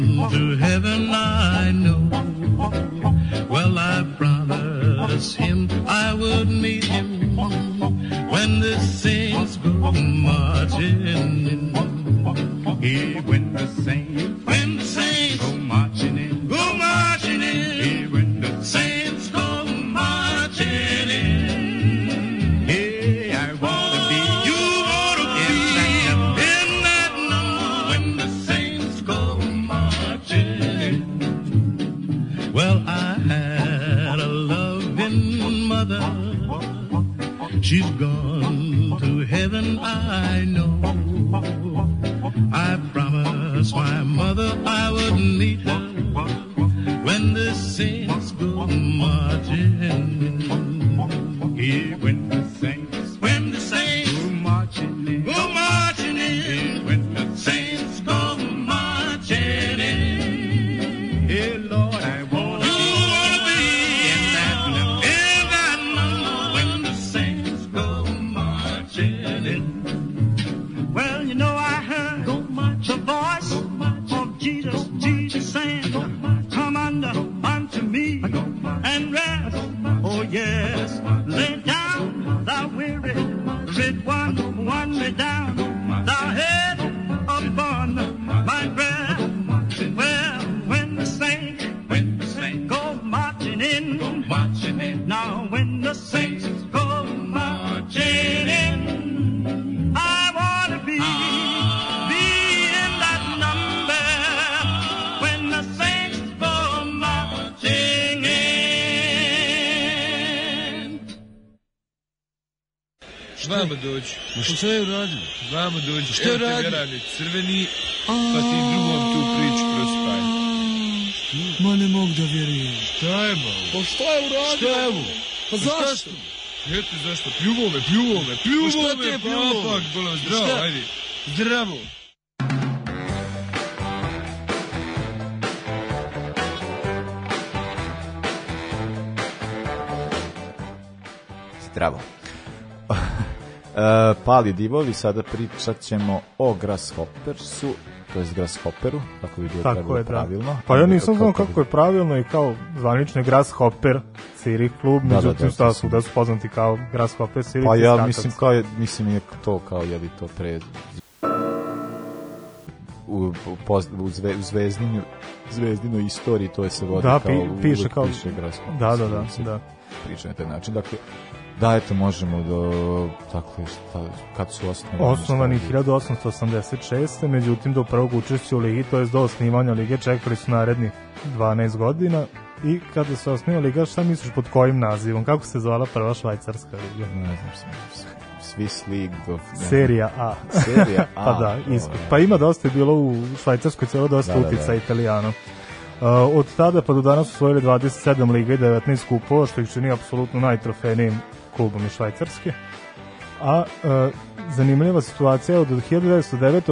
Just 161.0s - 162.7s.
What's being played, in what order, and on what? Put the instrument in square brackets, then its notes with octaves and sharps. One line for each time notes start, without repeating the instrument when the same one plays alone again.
[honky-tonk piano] A#1 A2 D3 [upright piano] A#3 C#5 E6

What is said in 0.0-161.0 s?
to heaven, I know. Well, I promised him I would meet him when the saints go marching in. Yeah, when the saints, when the saints marching in. Garani crveni, pa ti drugom tu priču prospaj. Ma ne mogu da vjerujem. Šta je malo? Pa šta je uradio? Šta je ovo? Pa zašto? Eto zašto? Pljuvo me, pljuvo me, pljuvo Pa šta me, papak, bolo, zdravo, ajde. Zdravo. Pali divovi, sada pričat ćemo o Grasshoppersu, to je Grasshopperu, kako bi bilo Tako je, da. pravilno. Pa ja nisam znao Kako je pravilno i kao zvanični Grasshopper Cirih klub, Da, da, međutim da, šta to su da su poznati kao Grasshopper Cirih. Pa ja mislim kao je, mislim je to kao je li to pre